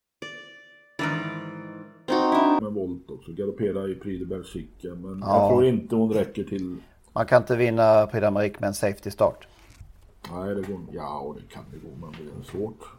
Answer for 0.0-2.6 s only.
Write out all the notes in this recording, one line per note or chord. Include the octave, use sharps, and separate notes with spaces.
D5
G#2 D#3 E3 D5
C4 D#4 F#4
D4 E4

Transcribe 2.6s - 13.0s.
med volt också. Galoppera i Prix de. Men Ja. jag tror inte hon räcker till. Man kan inte vinna Prix d'Amérique med en safety start. Nej, det går Ja, och det kan det gå, men det är svårt.